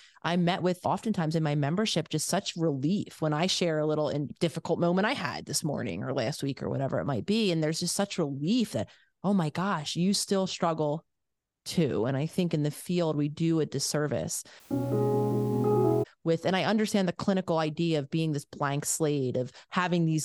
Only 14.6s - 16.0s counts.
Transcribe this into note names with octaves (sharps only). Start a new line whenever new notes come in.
B2 C#4
G#3
B2
G#3
B2
G#4
G#3 F#4
E4